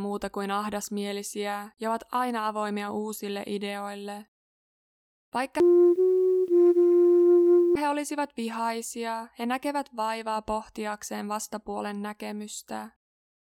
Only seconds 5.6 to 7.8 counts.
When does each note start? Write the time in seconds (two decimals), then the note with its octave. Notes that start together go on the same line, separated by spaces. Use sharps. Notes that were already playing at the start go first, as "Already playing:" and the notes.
Already playing: F4
5.97 F#4
6.49 F4
6.75 F4